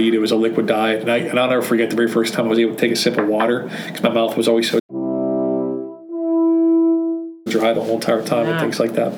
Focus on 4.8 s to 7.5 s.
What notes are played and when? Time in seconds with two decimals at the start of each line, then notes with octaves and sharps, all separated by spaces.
4.90 C3 G3 E4
6.11 E4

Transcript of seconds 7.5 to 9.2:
dry the whole entire time Yeah. and things like that.